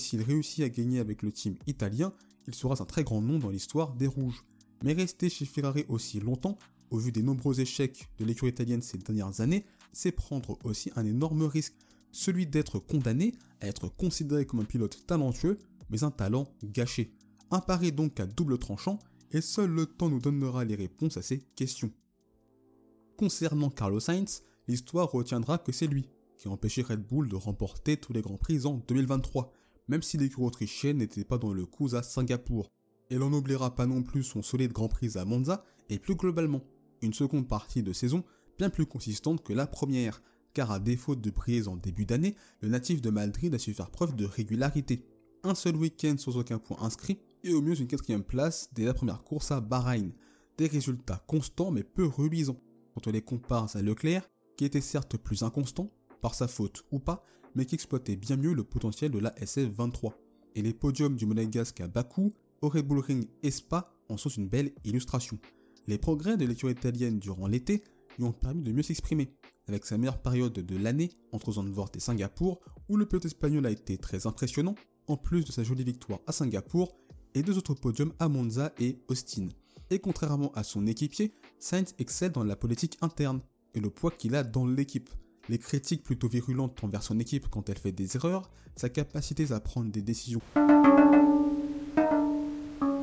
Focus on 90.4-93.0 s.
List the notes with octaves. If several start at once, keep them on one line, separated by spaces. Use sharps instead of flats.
D4
D4
C#4
D4
D4
D#4
D4
C#4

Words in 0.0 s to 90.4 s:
s'il réussit à gagner avec le team italien, il sera un très grand nom dans l'histoire des Rouges. Mais rester chez Ferrari aussi longtemps, au vu des nombreux échecs de l'écurie italienne ces dernières années, c'est prendre aussi un énorme risque, celui d'être condamné à être considéré comme un pilote talentueux, mais un talent gâché. Un pari donc à double tranchant, et seul le temps nous donnera les réponses à ces questions. Concernant Carlos Sainz, l'histoire retiendra que c'est lui qui a empêché Red Bull de remporter tous les grands prix en 2023, même si l'écurie autrichienne n'était pas dans le coup à Singapour. Et l'on n'oubliera pas non plus son solide Grand Prix à Monza et plus globalement, une seconde partie de saison bien plus consistante que la première, car à défaut de briller en début d'année, le natif de Madrid a su faire preuve de régularité. Un seul week-end sans aucun point inscrit, et au mieux une quatrième place dès la première course à Bahreïn. Des résultats constants mais peu reluisants. Quand on les compare à Leclerc, qui était certes plus inconstant, par sa faute ou pas, mais qui exploitait bien mieux le potentiel de la SF-23. Et les podiums du monégasque à Bakou, au Red Bull Ring et Spa en sont une belle illustration. Les progrès de l'écurie italienne durant l'été lui ont permis de mieux s'exprimer, avec sa meilleure période de l'année entre Zandvoort et Singapour, où le pilote espagnol a été très impressionnant, en plus de sa jolie victoire à Singapour et deux autres podiums à Monza et Austin. Et contrairement à son équipier, Sainz excelle dans la politique interne et le poids qu'il a dans l'équipe. Les critiques plutôt virulentes envers son équipe quand elle fait des erreurs, sa capacité à prendre des décisions